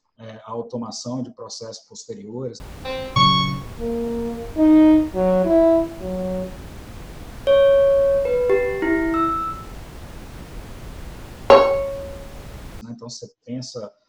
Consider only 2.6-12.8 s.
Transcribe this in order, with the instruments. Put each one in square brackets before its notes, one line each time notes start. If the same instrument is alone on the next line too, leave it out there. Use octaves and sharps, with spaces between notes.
[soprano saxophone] C4
[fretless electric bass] A#2 C#3 F#3 [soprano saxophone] C#6
[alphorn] A#3
D#4
F#3
E4
F#3
[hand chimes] C#5
B4
G4
E4
E6
[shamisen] C#5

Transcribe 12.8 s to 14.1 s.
Né? Então, você pensa